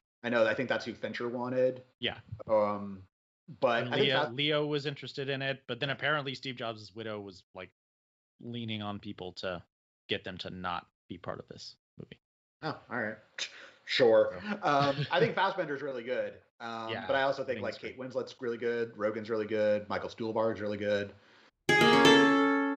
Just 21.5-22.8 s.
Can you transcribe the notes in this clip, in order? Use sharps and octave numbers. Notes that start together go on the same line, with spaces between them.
G#4
A#3
C#4
A4